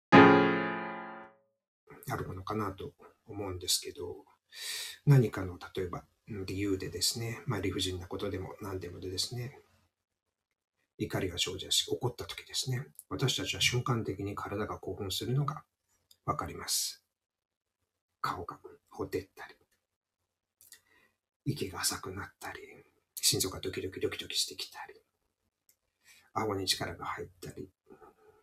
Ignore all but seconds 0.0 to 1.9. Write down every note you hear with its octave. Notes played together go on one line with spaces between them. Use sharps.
A2 C#3 F3 G#4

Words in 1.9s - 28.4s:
あるものかなと思うんですけど、何かの、例えば、理由でですね、まあ、理不尽なことでも何でもでですね、怒りが生じやし、怒った時ですね、私たちは瞬間的に体が興奮するのがわかります。顔がほてったり、息が浅くなったり、心臓がドキドキドキドキしてきたり、顎に力が入ったり、